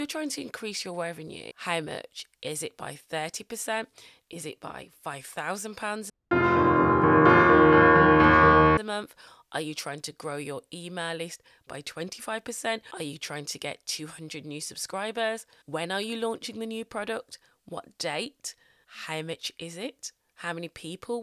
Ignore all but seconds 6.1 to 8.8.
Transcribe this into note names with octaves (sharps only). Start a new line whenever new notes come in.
F1 F4
D#2 D#3
F1
D#2 D#3
D#2 F4
D#3
D#2
D#3
D#2
D#3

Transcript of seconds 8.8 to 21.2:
a month? Are you trying to grow your email list by 25%? Are you trying to get 200 new subscribers? When are you launching the new product? What date? How much is it? How many people